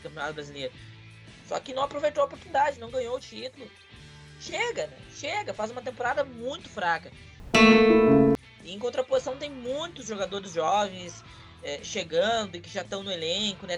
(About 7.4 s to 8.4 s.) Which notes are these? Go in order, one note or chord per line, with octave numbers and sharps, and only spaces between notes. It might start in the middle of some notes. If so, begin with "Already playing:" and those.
A3 A#3
A#3
E4
C#3